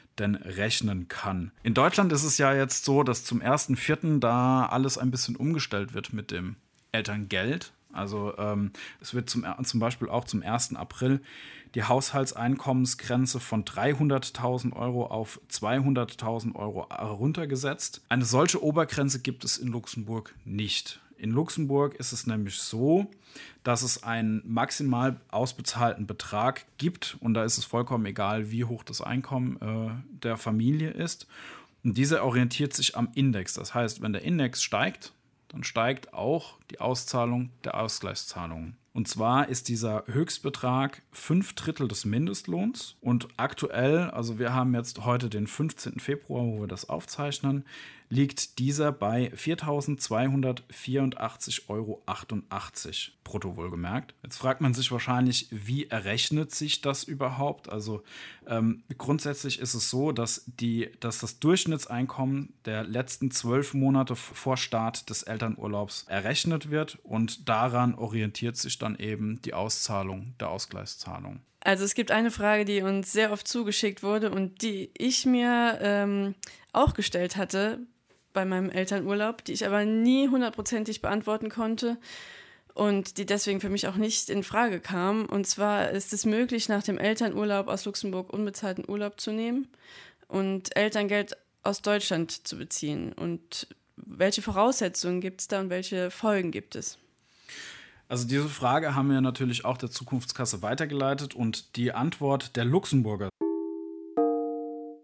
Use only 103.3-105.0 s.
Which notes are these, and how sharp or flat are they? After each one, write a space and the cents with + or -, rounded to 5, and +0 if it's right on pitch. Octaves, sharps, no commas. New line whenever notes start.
E4 -5 G4 +40
D4 +35 A#4 -10 F5 +0